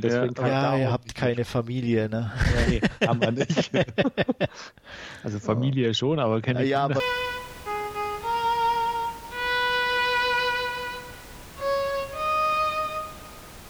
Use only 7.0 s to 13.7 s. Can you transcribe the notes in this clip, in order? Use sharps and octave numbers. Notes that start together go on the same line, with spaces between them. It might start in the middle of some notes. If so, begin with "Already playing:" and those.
Already playing: B4
G#4
G#4
A#4
B4
C#5
D#5